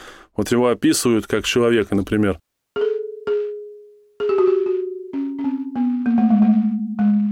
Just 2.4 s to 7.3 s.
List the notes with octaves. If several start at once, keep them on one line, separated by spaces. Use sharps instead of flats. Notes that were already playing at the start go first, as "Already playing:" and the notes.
G#4
A4
G#4
G#4
G4
F#4
G4
F#4
C#4
C#4
C4
B3
A#3
A3
G#3
A3
G#3